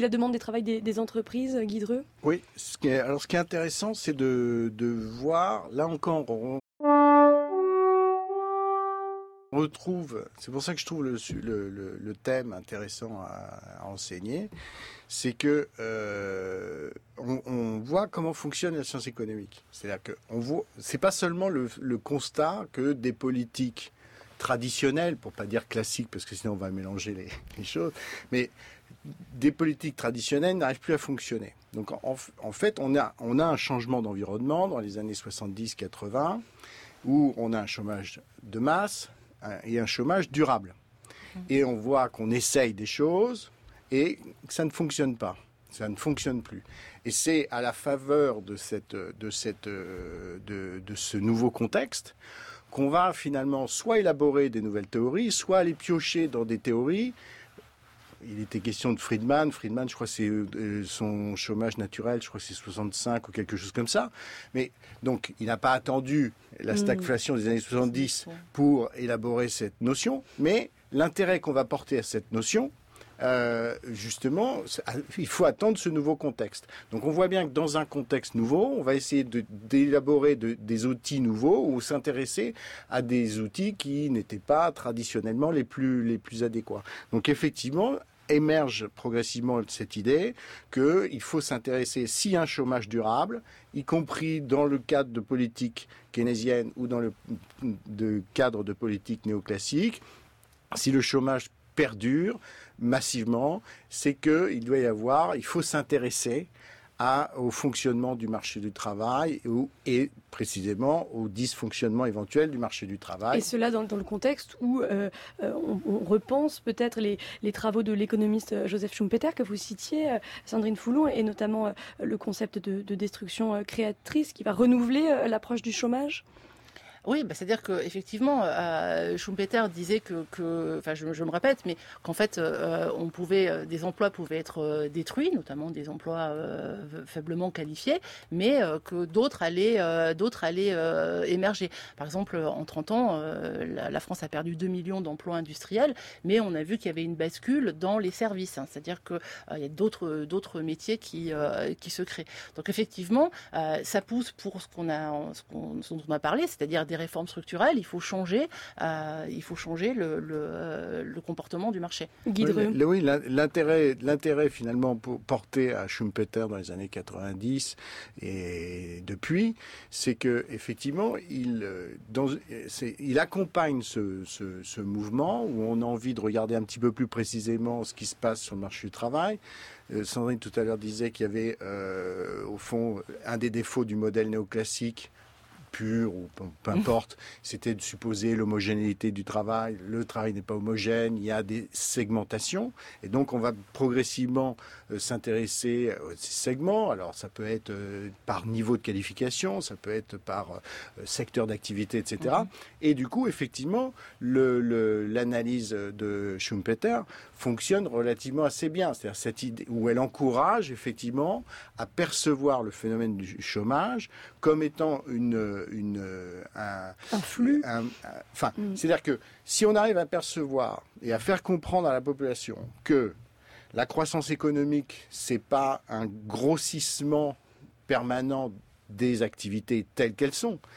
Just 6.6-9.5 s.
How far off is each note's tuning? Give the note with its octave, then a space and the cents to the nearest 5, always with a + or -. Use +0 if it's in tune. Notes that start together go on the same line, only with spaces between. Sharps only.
D4 -20
F#4 +30
G4 -10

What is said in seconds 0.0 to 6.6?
la demande des travail des, des entreprises, Guidreux Oui. Ce qui est, alors ce qui est intéressant, c'est de, de voir, là encore, on